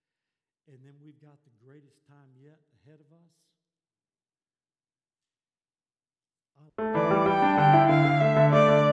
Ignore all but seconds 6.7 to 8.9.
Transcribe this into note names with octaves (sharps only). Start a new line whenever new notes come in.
A3
E3 D5
G3
G3 G5
D4
D3 G5
E4
D3 F5
D3
A3 E5
D3
A3 D5
D3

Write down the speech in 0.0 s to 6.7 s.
and then we've got the greatest time yet ahead of us. I